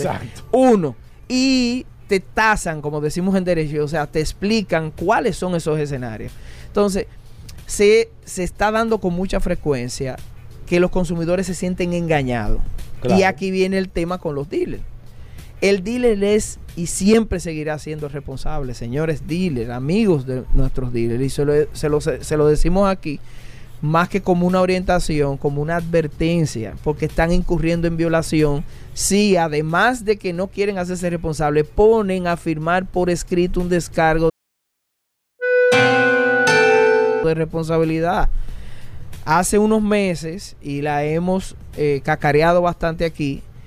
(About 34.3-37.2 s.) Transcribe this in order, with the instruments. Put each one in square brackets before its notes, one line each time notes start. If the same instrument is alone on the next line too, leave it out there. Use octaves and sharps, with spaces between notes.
[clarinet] B4
[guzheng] B2 C4 G5
A4 G5